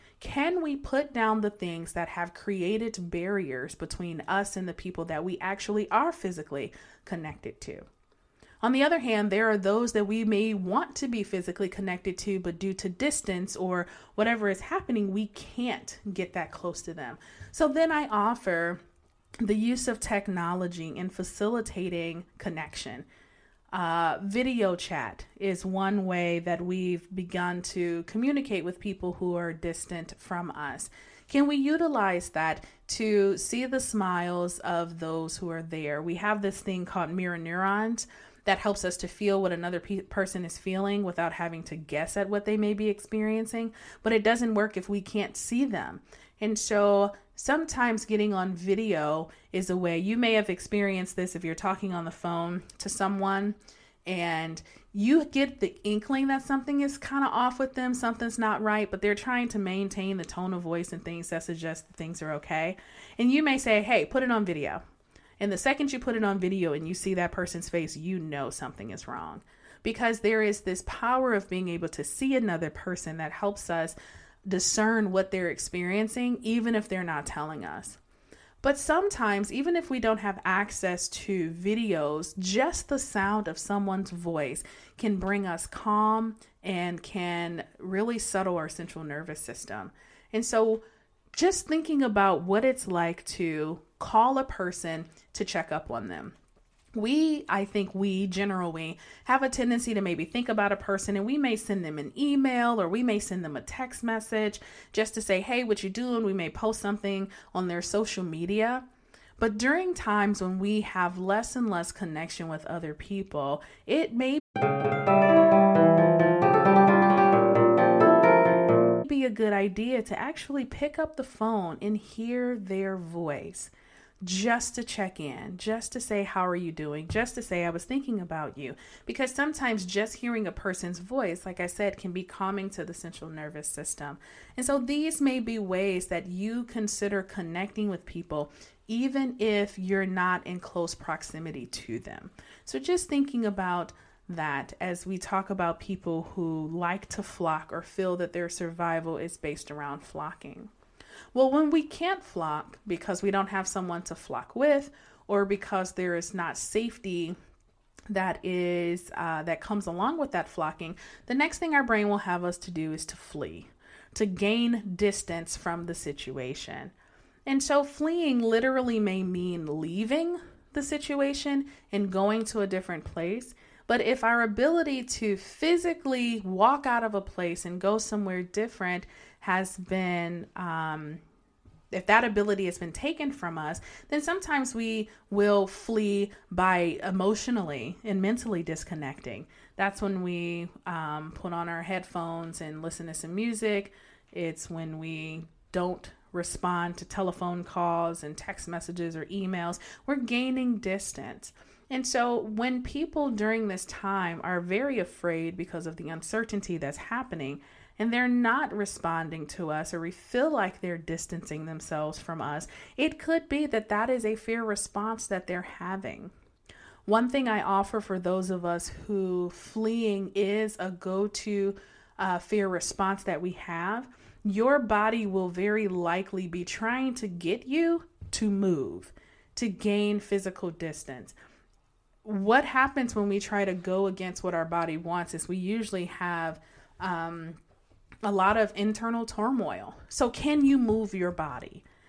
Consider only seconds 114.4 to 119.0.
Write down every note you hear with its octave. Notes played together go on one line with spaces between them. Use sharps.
G5
C#3 F5
C#3 G5
F5
G3 E5
D5
E4
C#5
G3
E3
F3
F3
C#3 G4
A4
G3 G4
G4
G3 F4
G4
C#4
G4
A#2
A#2
F3 G4
E4 A4
F3 A#4
F3
A#2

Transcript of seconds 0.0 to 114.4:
Can we put down the things that have created barriers between us and the people that we actually are physically connected to? On the other hand, there are those that we may want to be physically connected to, but due to distance or whatever is happening, we can't get that close to them. So then I offer the use of technology in facilitating connection. Uh, video chat is one way that we've begun to communicate with people who are distant from us. Can we utilize that to see the smiles of those who are there? We have this thing called mirror neurons that helps us to feel what another pe- person is feeling without having to guess at what they may be experiencing. But it doesn't work if we can't see them. And so sometimes getting on video is a way you may have experienced this if you're talking on the phone to someone and you get the inkling that something is kind of off with them, something's not right, but they're trying to maintain the tone of voice and things that suggest that things are okay. And you may say, hey, put it on video. And the second you put it on video and you see that person's face, you know something is wrong. Because there is this power of being able to see another person that helps us discern what they're experiencing, even if they're not telling us. But sometimes, even if we don't have access to videos, just the sound of someone's voice can bring us calm and can really settle our central nervous system. And so, just thinking about what it's like to call a person to check up on them. We i think we generally have a tendency to maybe think about a person and we may send them an email or we may send them a text message just to say hey what you doing? We may post something on their social media. But during times when we have less and less connection with other people it may